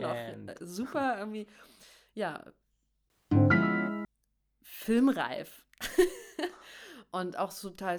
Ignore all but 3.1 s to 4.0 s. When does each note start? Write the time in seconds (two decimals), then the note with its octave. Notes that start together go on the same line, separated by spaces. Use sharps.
3.31 G#2 D3 C4
3.50 F3 G#3 B3 C#4 E4 F6 B6
3.63 E6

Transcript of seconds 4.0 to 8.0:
filmreif. und auch so total